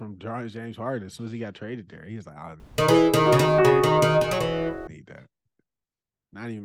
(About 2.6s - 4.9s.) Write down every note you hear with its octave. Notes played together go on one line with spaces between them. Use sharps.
D#3
E3 G#4
D#3
F#4
C#3
D#3
F#4
C#3 G#4
D#3
D#3
D#3
F#3
E3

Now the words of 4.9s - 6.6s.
need that. Not even